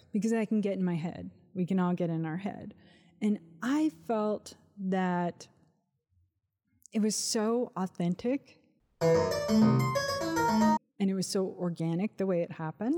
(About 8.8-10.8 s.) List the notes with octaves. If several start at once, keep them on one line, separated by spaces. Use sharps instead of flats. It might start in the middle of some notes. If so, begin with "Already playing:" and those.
E3
F#2
D5
A3
C2
C6
C#5
C#5
E4
A#4
A3
D#4